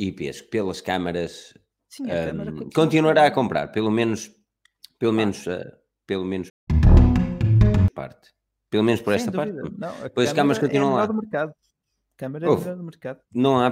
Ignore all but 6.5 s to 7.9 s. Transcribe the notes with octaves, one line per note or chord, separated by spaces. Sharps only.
D#2
D1
B3
F3
A2
G#3
F#2